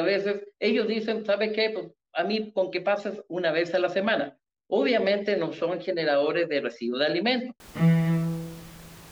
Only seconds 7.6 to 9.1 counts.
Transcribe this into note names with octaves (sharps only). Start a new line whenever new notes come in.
E3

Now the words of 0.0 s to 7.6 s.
a veces ellos dicen, ¿sabes qué? Pues a mí con que pases una vez a la semana. Obviamente no son generadores de residuos de alimentos,